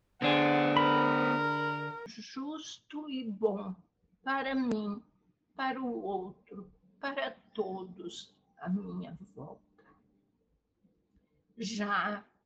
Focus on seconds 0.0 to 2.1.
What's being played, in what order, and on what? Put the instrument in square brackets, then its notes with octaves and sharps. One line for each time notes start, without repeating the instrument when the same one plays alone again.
[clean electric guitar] D3 D4 G#4 [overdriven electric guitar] B3 C5 [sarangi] F#5
[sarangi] A#4 [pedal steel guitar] B5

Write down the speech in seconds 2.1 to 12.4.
justo e bom para mim, para o outro, para todos à minha volta. Já